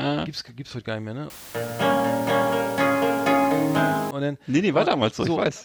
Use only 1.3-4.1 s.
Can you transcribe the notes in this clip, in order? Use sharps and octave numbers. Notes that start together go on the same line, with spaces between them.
A#2
G3 A#3 C#4
A#2
G3 A#3 C#4
A#3
C#4 F4 G#4
A#3
C#4 F4 G#4
D#3
G#3 C4 E4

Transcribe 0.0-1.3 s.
Gibt's, gibt's heute gar nicht mehr, ne?